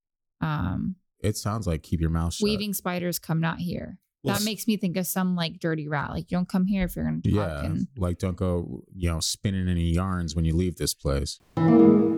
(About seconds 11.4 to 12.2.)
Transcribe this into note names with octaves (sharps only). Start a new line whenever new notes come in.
E3
A#3
G#3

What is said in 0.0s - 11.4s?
um, it sounds like keep your mouth shut. weaving spiders come not here. Well, that makes me think of some like dirty rat. Like you don't come here if you're going to talk. Yeah, And, like don't go, you know, spinning any yarns when you leave this place.